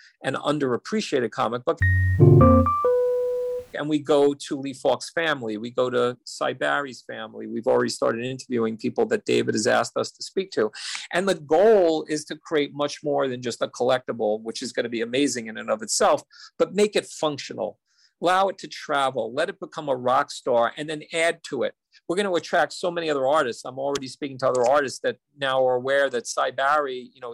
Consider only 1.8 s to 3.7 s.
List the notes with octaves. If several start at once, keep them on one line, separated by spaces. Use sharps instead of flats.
F#2 A#6
G#2 B2 D3 C4 F4 F#4
F2 A#3 C4 C5 D6
D6
B4